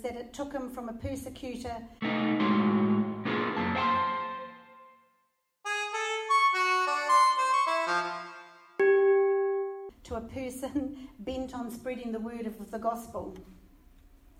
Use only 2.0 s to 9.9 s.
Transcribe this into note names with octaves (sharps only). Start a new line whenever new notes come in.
A3 B3 D#4
A2 G#3 F#4 C#5 C6
A#3 B3 D4 F4 G#4
F#2 A#3 A5
C5 E5 G5 A5 C6
G#4
A4
C#6
F#4
D4
C6
C5
C#6
E4
F3
G4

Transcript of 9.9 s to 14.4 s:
to a person bent on spreading the word of the gospel.